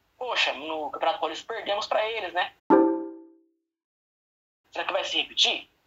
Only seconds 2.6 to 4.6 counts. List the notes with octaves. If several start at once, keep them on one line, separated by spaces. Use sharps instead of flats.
D4 E4 G4 C5